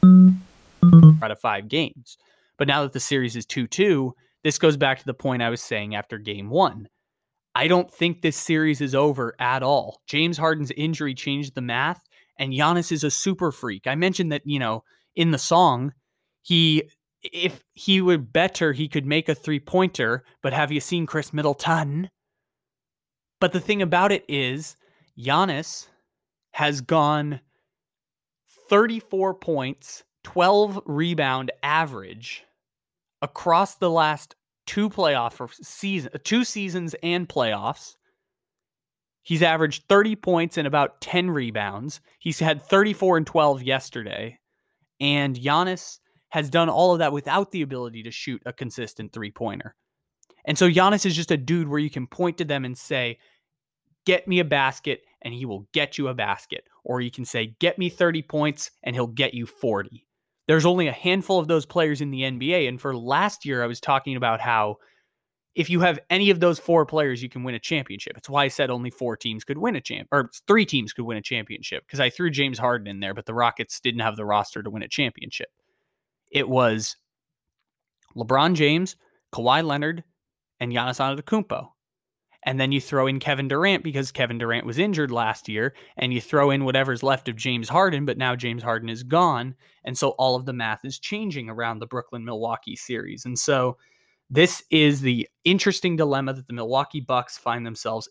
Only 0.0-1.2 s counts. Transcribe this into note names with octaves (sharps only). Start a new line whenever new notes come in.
F#3
F3
E3
D#3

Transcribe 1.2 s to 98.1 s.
out of five games. But now that the series is 2 2, this goes back to the point I was saying after game one. I don't think this series is over at all. James Harden's injury changed the math, and Giannis is a super freak. I mentioned that, you know, in the song, he if he were better, he could make a three pointer. But have you seen Khris Middleton? But the thing about it is, Giannis has gone 34 points, 12 rebound average across the last two playoff season, two seasons and playoffs. He's averaged 30 points and about 10 rebounds. He's had 34 and 12 yesterday. And Giannis has done all of that without the ability to shoot a consistent three pointer. And so Giannis is just a dude where you can point to them and say, get me a basket and he will get you a basket. Or you can say, get me 30 points and he'll get you 40. There's only a handful of those players in the NBA. And for last year, I was talking about how if you have any of those four players, you can win a championship. It's why I said only four teams could win a champ, or three teams could win a championship because I threw James Harden in there, but the Rockets didn't have the roster to win a championship. It was LeBron James, Kawhi Leonard, and Giannis Antetokounmpo. And then you throw in Kevin Durant because Kevin Durant was injured last year, and you throw in whatever's left of James Harden, but now James Harden is gone. And so all of the math is changing around the Brooklyn Milwaukee series. And so this is the interesting dilemma that the Milwaukee Bucks find themselves